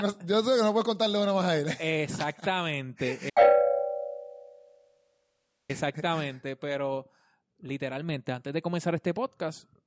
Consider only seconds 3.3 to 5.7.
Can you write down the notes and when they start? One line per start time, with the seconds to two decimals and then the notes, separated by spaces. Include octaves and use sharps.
3.37 B4 C#5 D5 F5 G5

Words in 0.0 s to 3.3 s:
que no, yo sé que no puedes contarle una más a él. Exactamente,